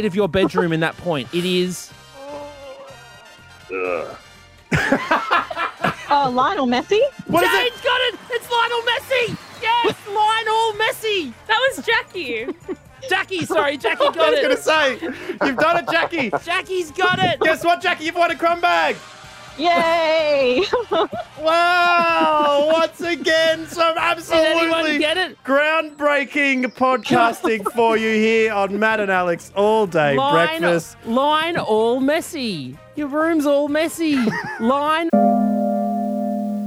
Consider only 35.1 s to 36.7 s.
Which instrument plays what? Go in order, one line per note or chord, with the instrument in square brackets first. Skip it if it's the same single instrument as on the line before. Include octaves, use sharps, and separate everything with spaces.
[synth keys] G#3 B3 D5 F5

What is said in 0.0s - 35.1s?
of your bedroom in that point? It is. Ugh. Oh, Lionel Messi. What is it? Shane's got it. It's Lionel Messi. Yes, Lionel Messi. That was Jackie. Jackie, sorry, Jackie got it. I was going to say, you've done it, Jackie. Jackie's got it. Guess what, Jackie? You've won a crumb bag. Yay! Wow! Once again, some Did anyone absolutely get it? groundbreaking podcasting for you here on Matt and Alex all day Line, breakfast. line all messy. Your room's all messy. line